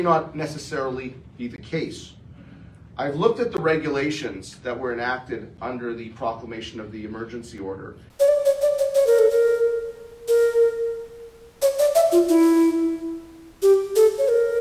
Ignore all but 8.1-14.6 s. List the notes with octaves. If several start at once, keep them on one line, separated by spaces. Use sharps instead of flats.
C#5
D5
C#5
D5
C#5
C#5
A#4
A4
A#4
A#4
C#5
D5
E5
F4
E4
G4
A4
C#5
A#4